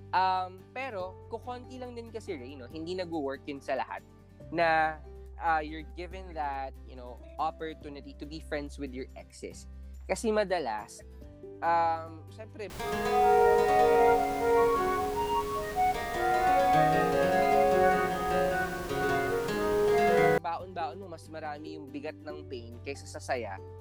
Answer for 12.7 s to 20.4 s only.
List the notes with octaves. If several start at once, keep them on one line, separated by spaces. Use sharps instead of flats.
A#3 G#4
G#3
G#4
B3
A#4
D#5
B3 D#5
C#4
B3 A#4
F5
F5
A#4
C#6
G#3 F#4
F#5
A#5
C#6
D#5
F#5
A#3 D#5
B3 F4
B3 F#4
C#4
C#5
B3
D#3 D#5
F3 G#4
F3 C#5
F#3
G#3 F5
B3
G#3 C#5
F#3 F#4
F3 G#4
F#3 G#4
F3 C#5
F3 F#4
F#4
C#3 F#4
C#3
B2 F5
A#4
G#3 D#4
G#4
A#3 F5
G#3
F#3 B4
D#3